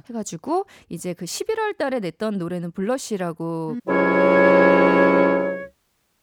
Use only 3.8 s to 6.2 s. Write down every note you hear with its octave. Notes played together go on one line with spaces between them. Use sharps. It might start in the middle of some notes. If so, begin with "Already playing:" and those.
C#2 C3 F#3 C#4 E4 C#5